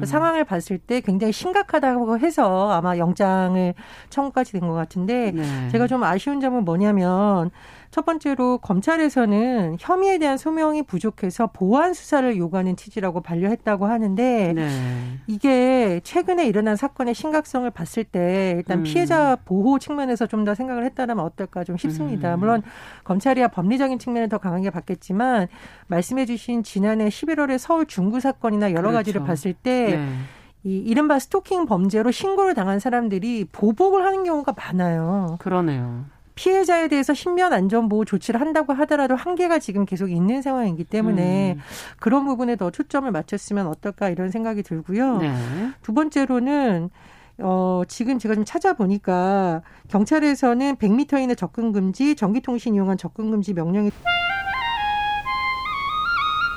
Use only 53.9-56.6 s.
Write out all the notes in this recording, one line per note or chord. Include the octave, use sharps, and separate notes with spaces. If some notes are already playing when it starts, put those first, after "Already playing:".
F5
G5
G5
C6
A#5
G#5
C6
D#6
C#6
D#6
F6
C#6
D#6
F6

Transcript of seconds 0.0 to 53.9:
상황을 봤을 때 굉장히 심각하다고 해서 아마 영장을 청구까지 된 것 같은데 네. 제가 좀 아쉬운 점은 뭐냐 뭐냐면 첫 번째로 검찰에서는 혐의에 대한 소명이 부족해서 보완 수사를 요구하는 취지라고 반려했다고 하는데 네. 이게 최근에 일어난 사건의 심각성을 봤을 때 일단 음. 피해자 보호 측면에서 좀 더 생각을 했다면 어떨까 좀 싶습니다. 음. 물론 검찰이야 법리적인 측면을 더 강하게 봤겠지만 말씀해 주신 지난해 11월에 서울 중구 사건이나 여러 그렇죠. 가지를 봤을 때 네. 이 이른바 스토킹 범죄로 신고를 당한 사람들이 보복을 하는 경우가 많아요. 그러네요. 피해자에 대해서 신변 안전 보호 조치를 한다고 하더라도 한계가 지금 계속 있는 상황이기 때문에 음. 그런 부분에 더 초점을 맞췄으면 어떨까 이런 생각이 들고요. 네. 두 번째로는 어, 지금 제가 좀 찾아보니까 경찰에서는 100m 이내 접근 금지, 전기통신 이용한 접근 금지 명령이